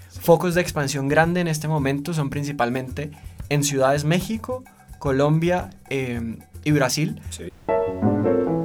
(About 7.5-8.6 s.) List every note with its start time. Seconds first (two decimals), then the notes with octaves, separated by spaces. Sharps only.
7.69 A#4 C#5 E5 A5
7.86 F#2
8.02 G#2 B2 D4
8.23 C4 F4 A4 A#4 C5 C#5
8.47 E3